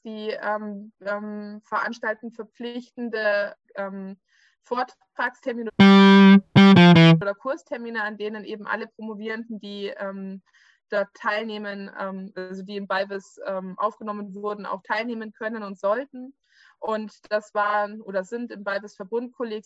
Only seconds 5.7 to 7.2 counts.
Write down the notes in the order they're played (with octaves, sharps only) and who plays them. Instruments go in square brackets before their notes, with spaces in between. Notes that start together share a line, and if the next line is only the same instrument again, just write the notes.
[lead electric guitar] G3
G3
F3
E3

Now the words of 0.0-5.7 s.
die ähm, ähm, veranstalten verpflichtende ähm, Vortragstermine